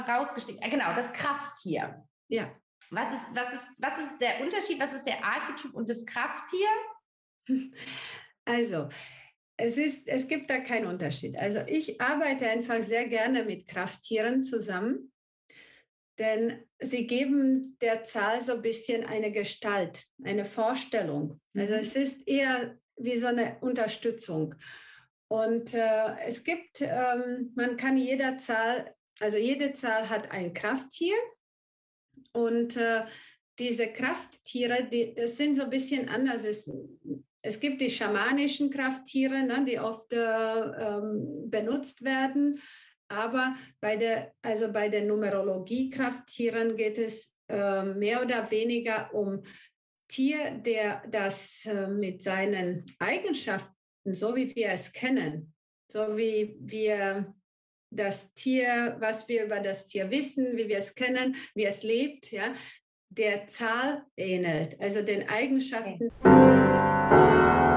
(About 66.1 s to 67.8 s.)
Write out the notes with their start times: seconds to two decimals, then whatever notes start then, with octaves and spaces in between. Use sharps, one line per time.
66.25 G2 D3 F#3 C4
67.11 E1 D2 D3 F#4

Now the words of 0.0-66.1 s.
rausgeschickt. Äh, genau, das Krafttier. Ja. Was ist, was, ist, was ist der Unterschied? Was ist der Archetyp und das Krafttier? Also, es, ist, es gibt da keinen Unterschied. Also ich arbeite einfach sehr gerne mit Krafttieren zusammen, denn sie geben der Zahl so ein bisschen eine Gestalt, eine Vorstellung. Also mhm. es ist eher wie so eine Unterstützung. Und äh, es gibt, ähm, man kann jeder Zahl, also jede Zahl hat ein Krafttier und äh, diese Krafttiere, die, das sind so ein bisschen anders. Es, es gibt die schamanischen Krafttiere, ne, die oft äh, ähm, benutzt werden. Aber bei der, also bei den Numerologie-Krafttieren geht es äh, mehr oder weniger um Tier, der das äh, mit seinen Eigenschaften, so wie wir es kennen, so wie wir das Tier, was wir über das Tier wissen, wie wir es kennen, wie es lebt, ja, der Zahl ähnelt, also den Eigenschaften okay.